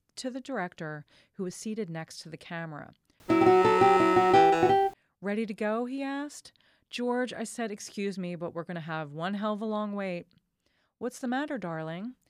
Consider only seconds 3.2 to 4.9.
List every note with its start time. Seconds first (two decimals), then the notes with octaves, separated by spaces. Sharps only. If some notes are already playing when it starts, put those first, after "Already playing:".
3.29 F#3 E4
3.41 G4
3.46 F#4
3.65 A4
3.81 G4
4.00 E4
4.16 F#4
4.33 E3 G4
4.51 E3
4.63 F#4
4.69 G4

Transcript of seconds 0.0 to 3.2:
to, the director, who was seated next to the camera.